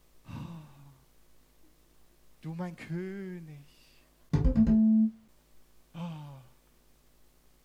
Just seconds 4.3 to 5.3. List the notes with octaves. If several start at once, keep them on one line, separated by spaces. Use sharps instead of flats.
D3
C4
A3
A3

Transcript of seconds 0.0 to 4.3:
oh, du mein König.